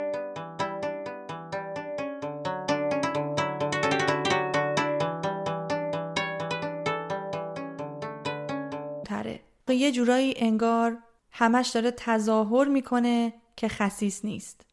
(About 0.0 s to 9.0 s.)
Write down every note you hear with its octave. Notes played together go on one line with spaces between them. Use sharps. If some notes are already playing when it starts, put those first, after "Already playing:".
Already playing: G3 D4
B3
E3
G3 E4
D4
B3
E3
G3
D4
C#4
D3
F#3
D3 D4
C#4
E4
D3
F#3 E4
D3
F#4
C#4 A4
G4
F#4
D3 E4
G4
F#3 F#4
D3 F#4
D4 E4
E3
G3
E3
D4
E3
G3 C#5
E3
B4
D4
E3 A4
G3
E3
C#4
D3
A3
D3 B4
C#4
D3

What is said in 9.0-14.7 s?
تره یه جورایی انگار همش داره تظاهر می‌کنه که خسیس نیست.